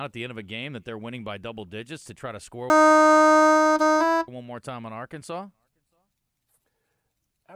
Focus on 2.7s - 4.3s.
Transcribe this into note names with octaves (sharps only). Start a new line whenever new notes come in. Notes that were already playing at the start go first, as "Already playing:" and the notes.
Already playing: D#4
D#4
E4